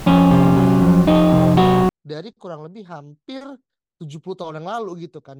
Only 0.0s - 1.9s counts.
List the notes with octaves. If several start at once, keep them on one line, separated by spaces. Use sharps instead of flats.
F2 C#4
C3
F#3
F2
F2 D#4
C3
F#3 F#4